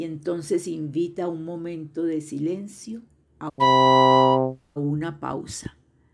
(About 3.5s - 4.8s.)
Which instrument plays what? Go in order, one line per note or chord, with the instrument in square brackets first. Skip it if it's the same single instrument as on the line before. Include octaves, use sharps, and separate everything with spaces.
[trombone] C3 [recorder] B5